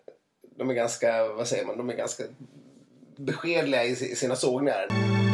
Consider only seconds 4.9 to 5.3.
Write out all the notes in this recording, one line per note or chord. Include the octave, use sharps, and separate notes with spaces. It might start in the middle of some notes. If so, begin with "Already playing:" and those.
Already playing: A2 G3 A5 C#6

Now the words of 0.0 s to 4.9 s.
de är ganska, vad säger man? De är ganska beskedliga i si- sina sågningar,